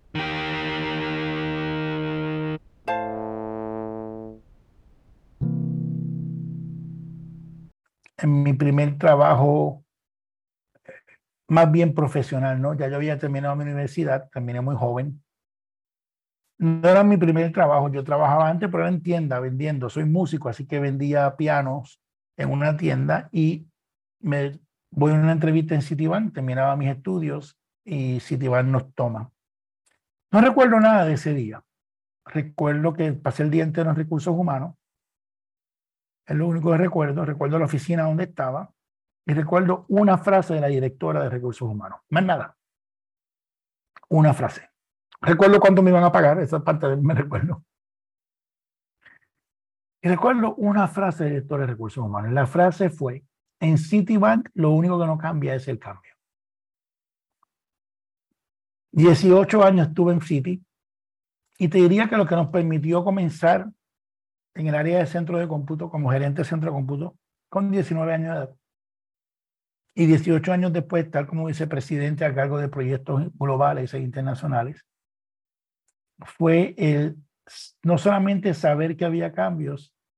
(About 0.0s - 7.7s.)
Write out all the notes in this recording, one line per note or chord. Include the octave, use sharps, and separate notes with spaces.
D#3 G4
A2 C5 F5 A5
C3 E3 A#3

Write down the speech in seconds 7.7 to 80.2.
en mi primer trabajo más bien profesional, ¿no? Ya yo había terminado mi universidad, terminé muy joven, no era mi primer trabajo, yo trabajaba antes, pero era en tienda vendiendo. Soy músico, así que vendía pianos en una tienda y me voy a una entrevista en Citibank, terminaba mis estudios y Citibank nos toma. No recuerdo nada de ese día. Recuerdo que pasé el día entero en recursos humanos. Es lo único que recuerdo. Recuerdo la oficina donde estaba y recuerdo una frase de la directora de recursos humanos. Más nada. Una frase. Recuerdo cuánto me iban a pagar, esa parte de me recuerdo. Y recuerdo una frase del director de recursos humanos. La frase fue, en Citibank lo único que no cambia es el cambio. 18 años estuve en Citi y te diría que lo que nos permitió comenzar en el área de centro de cómputo como gerente de centro de cómputo con 19 años de edad. Y 18 años después estar como vicepresidente a cargo de proyectos globales e internacionales fue el no solamente saber que había cambios,